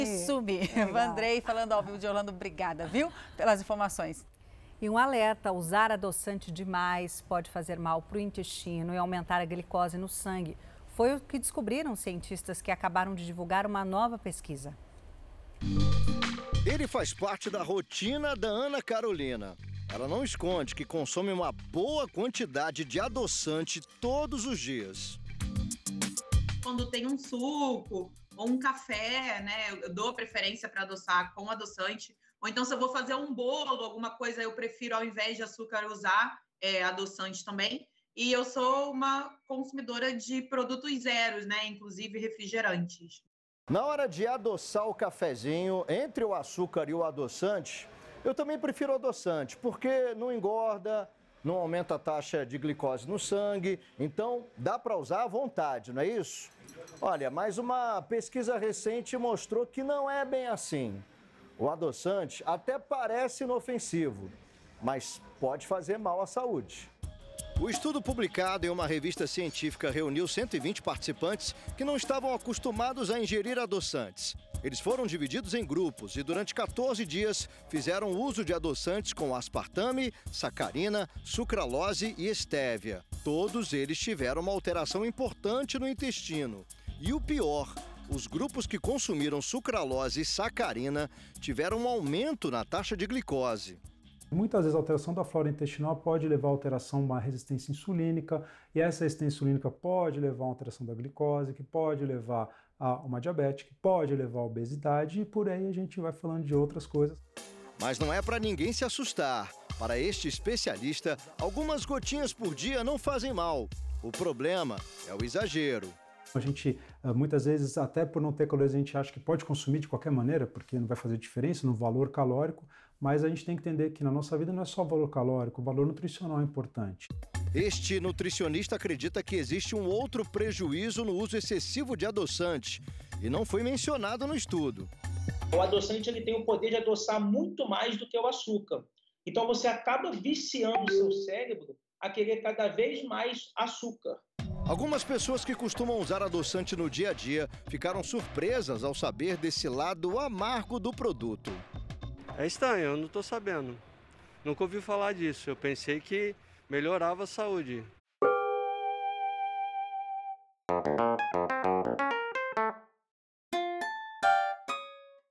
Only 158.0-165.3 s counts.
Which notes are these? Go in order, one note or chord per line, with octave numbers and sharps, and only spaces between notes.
G#4 B4 G5
F2
D2
A#2
G#5
F2
C4
F#2
A#1
C#4
A#4
C5
A3
F4
A5
D5 F5 G5
C#5 D#6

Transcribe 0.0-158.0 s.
E sumir. Vandrei falando ao vivo de Orlando, obrigada, viu, pelas informações. E um alerta: usar adoçante demais pode fazer mal para o intestino e aumentar a glicose no sangue. Foi o que descobriram cientistas que acabaram de divulgar uma nova pesquisa. Ele faz parte da rotina da Ana Carolina. Ela não esconde que consome uma boa quantidade de adoçante todos os dias. Quando tem um suco ou um café, né, eu dou preferência para adoçar com adoçante. Ou então, se eu vou fazer um bolo, alguma coisa, eu prefiro, ao invés de açúcar, usar é, adoçante também. E eu sou uma consumidora de produtos zeros, né, inclusive refrigerantes. Na hora de adoçar o cafezinho, entre o açúcar e o adoçante, eu também prefiro adoçante, porque não engorda, não aumenta a taxa de glicose no sangue, então dá para usar à vontade, não é isso? Olha, mas uma pesquisa recente mostrou que não é bem assim. O adoçante até parece inofensivo, mas pode fazer mal à saúde. O estudo publicado em uma revista científica reuniu 120 participantes que não estavam acostumados a ingerir adoçantes. Eles foram divididos em grupos e durante 14 dias fizeram uso de adoçantes com aspartame, sacarina, sucralose e estévia. Todos eles tiveram uma alteração importante no intestino. E o pior, os grupos que consumiram sucralose e sacarina tiveram um aumento na taxa de glicose. Muitas vezes a alteração da flora intestinal pode levar a alteração uma resistência insulínica, e essa resistência insulínica pode levar a uma alteração da glicose, que pode levar a uma diabetes, que pode levar a obesidade, e por aí a gente vai falando de outras coisas. Mas não é para ninguém se assustar. Para este especialista, algumas gotinhas por dia não fazem mal. O problema é o exagero. A gente, eh, muitas vezes, até por não ter calorias, a gente acha que pode consumir de qualquer maneira, porque não vai fazer diferença no valor calórico, mas a gente tem que entender que na nossa vida não é só o valor calórico, o valor nutricional é importante. Este nutricionista acredita que existe um outro prejuízo no uso excessivo de adoçante e não foi mencionado no estudo. O adoçante ele tem o poder de adoçar muito mais do que o açúcar. Então você acaba viciando o seu cérebro a querer cada vez mais açúcar. Algumas pessoas que costumam usar adoçante no dia a dia ficaram surpresas ao saber desse lado amargo do produto. É estranho, eu não estou sabendo. Nunca ouvi falar disso. Eu pensei que melhorava a saúde.